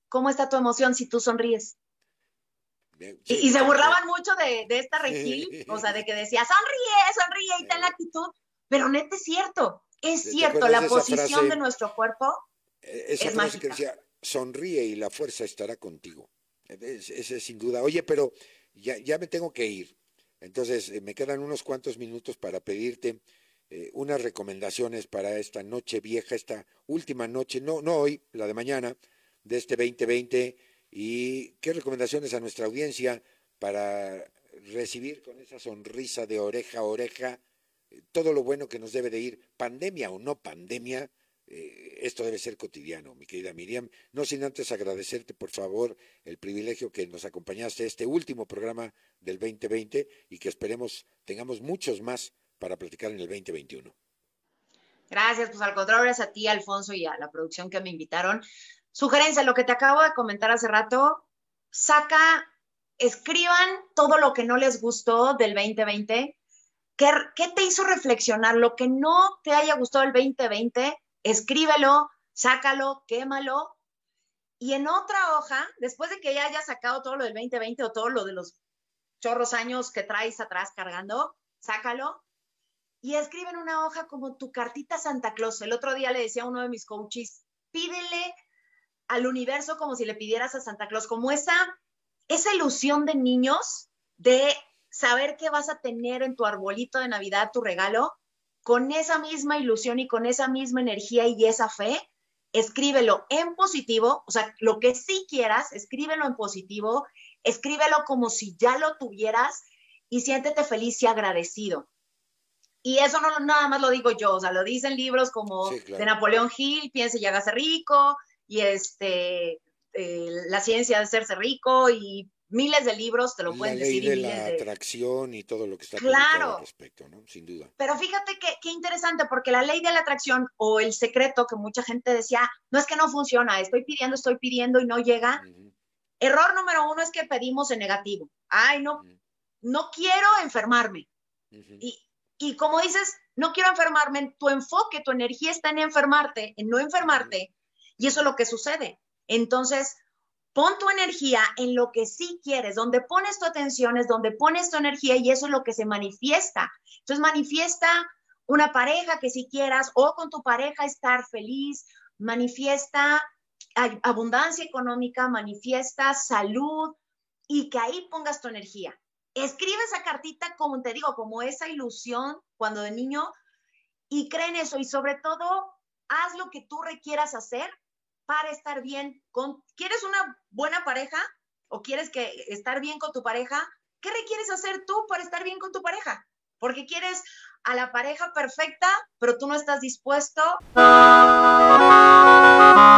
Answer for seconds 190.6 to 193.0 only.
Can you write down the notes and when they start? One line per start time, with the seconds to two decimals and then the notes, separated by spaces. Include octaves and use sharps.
190.76 B3 E4 G#4 B4
191.27 B4
191.43 B4
191.59 E5
191.69 C#5
191.76 C#4 F#4 B4
191.89 G#4 C#5
192.26 B4
192.43 B4
192.59 G#4
192.75 G#3 C#4 G#4